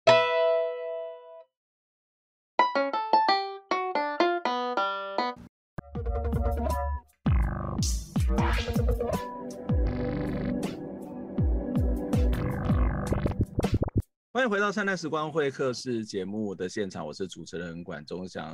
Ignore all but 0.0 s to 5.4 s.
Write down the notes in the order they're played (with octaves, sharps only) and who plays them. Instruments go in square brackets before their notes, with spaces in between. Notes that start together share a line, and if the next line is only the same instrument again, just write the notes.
[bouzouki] B4 E5
[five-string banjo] B5
C#4
A4
A5
G4
F#4
D4
F4
B3
G3
B3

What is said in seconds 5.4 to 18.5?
欢迎回到《灿烂时光会客室》节目的现场，我是主持人管中祥。